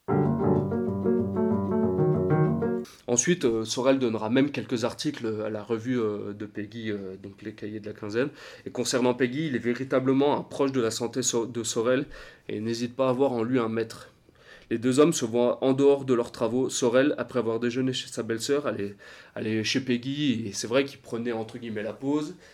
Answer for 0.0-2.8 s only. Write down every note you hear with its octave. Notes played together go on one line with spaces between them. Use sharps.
F#2 D3 G3
F#1
F#2 D3 G3
G2
F#3 A#3
G2
F#3 A#3
G2
F#3 A3
G2
F#3 A3
F#2
D#3 F#3
F#2
D#3 F#3
F#1
F#3 A#3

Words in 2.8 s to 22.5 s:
Ensuite, Sorel donnera même quelques articles à la revue de Peggy, donc les cahiers de la quinzaine. Et concernant Peggy, il est véritablement un proche de la santé de Sorel et n'hésite pas à voir en lui un maître. Les deux hommes se voient en dehors de leurs travaux. Sorel, après avoir déjeuné chez sa belle-sœur, allait, chez Peggy, et c'est vrai qu'il prenait entre guillemets la pause.